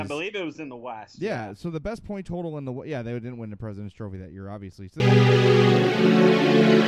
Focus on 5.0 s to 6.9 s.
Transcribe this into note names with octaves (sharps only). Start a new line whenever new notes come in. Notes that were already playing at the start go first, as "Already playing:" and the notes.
Already playing: B2 G3 B3 G4 G#4
F#4
D3 F3 A3 C#4 F#4
F4
E4